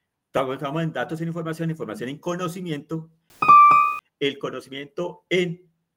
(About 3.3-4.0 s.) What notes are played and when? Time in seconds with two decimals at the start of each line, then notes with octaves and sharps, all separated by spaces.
3.42 D#6
3.48 D6
3.71 D#6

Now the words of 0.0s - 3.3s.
trabajamos en datos en información, información en conocimiento,